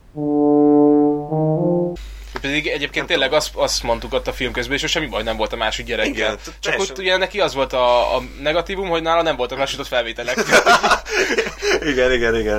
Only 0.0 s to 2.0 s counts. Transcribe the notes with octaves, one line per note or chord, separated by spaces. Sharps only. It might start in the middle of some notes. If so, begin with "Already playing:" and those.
D3
D#3
F3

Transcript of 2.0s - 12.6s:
pedig egyébként tényleg azt, azt mondtuk ott a film közben, és semmi baj nem volt a másik gyerekkel. Igen, Csak ott ugye neki az volt a, a negatívum, hogy nála nem voltak lassított felvételek. igen, igen, igen.